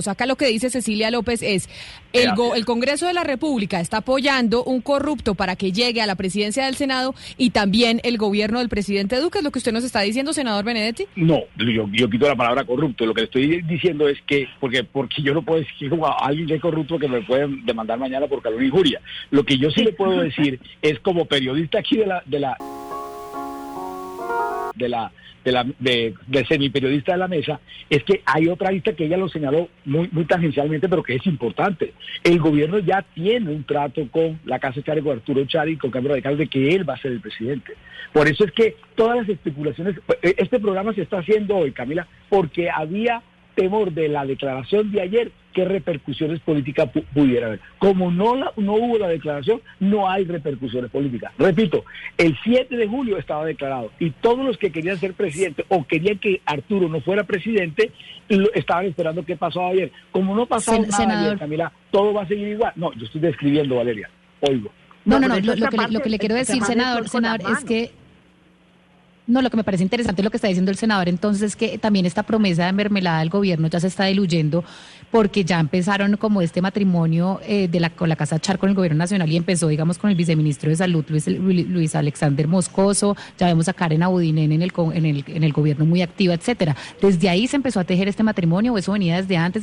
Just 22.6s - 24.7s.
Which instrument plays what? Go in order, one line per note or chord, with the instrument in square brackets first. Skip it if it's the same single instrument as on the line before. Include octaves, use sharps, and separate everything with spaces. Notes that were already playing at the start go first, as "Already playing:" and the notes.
Already playing: [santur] G#3 C#4 F4
G#3 C#5
C#4 F4
F#3
A#3 F4
A#4
G#4
F#4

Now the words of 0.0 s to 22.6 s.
O sea, acá lo que dice Cecilia López es, el, go- el Congreso de la República está apoyando un corrupto para que llegue a la presidencia del Senado y también el gobierno del presidente Duque, es lo que usted nos está diciendo, senador Benedetti. No, yo, yo quito la palabra corrupto. Lo que le estoy diciendo es que, porque, porque yo no puedo decir a alguien que es corrupto que me pueden demandar mañana por calumnia injuria. Lo que yo sí le puedo decir es como periodista aquí de la, de la,